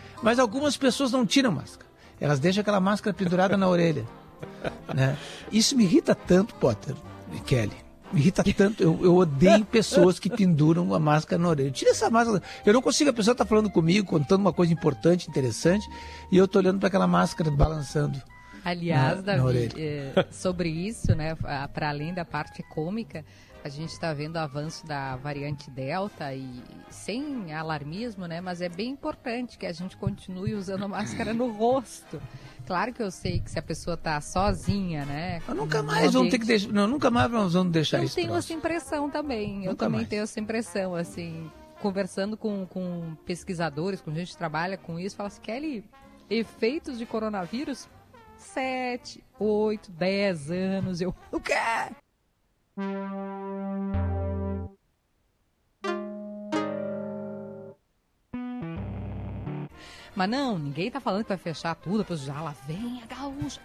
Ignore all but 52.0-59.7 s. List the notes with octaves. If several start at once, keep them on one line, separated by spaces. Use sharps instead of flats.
G3
F2
G#3 F4 G4
A2 D#3 G3 D#4 G#4
B3
E3
B1 G2
D3 F#3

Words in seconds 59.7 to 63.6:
Mas não, ninguém tá falando que vai fechar tudo, depois já lá vem a gaúcha,